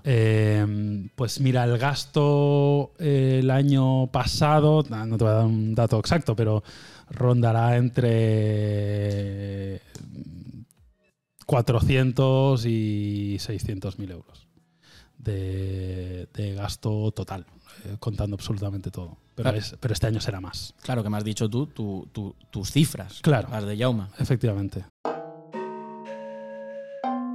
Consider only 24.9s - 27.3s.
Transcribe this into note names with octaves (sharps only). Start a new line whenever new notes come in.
D#3 E3
A3 F#4 C5 A#5
C#5
B3 C5 G5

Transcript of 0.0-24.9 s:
Eh, pues mira, el gasto eh, el año pasado, no te voy a dar un dato exacto, pero rondará entre 400 y 600 mil euros de, de gasto total, eh, contando absolutamente todo. Pero, es- pero este año será más, Claro que me has dicho tú tu- tu- tus cifras. Claro. Las de Yauma. efectivamente.